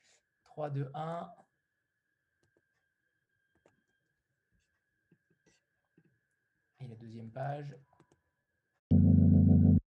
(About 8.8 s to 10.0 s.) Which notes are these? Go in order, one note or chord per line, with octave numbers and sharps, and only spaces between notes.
F#2 D3 F3 G3 A3 B3